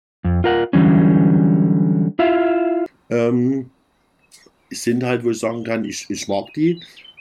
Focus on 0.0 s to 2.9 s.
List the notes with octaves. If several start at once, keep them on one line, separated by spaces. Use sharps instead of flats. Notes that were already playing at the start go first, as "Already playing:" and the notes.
F2
F4 A#4 F#5
D3 E3 F#3 G3 C#4
E4 F4 E5 F5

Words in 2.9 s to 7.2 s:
Ähm, sind halt, wo ich sagen kann, ich, ich mag die.